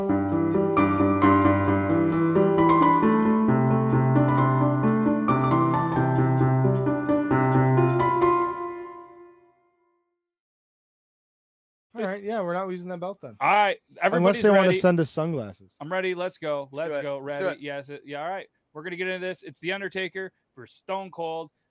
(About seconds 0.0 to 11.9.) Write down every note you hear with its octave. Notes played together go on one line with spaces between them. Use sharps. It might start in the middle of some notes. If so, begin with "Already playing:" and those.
Already playing: G3
G2
E3
G3
G2 D6
G2
G2 C6
G2
G2
E3
E3
G3
E3 B5
C6
D4 B5
A3
A3
C3
A3
C3
D4
B5
C3 C6
D4
A3
D4
C3 D6
D6
E3 C6
E3 A5
A5
C3 G5
C3
C3
G3
D4
D4
C3
C3
F4
F4 B5
F4 C6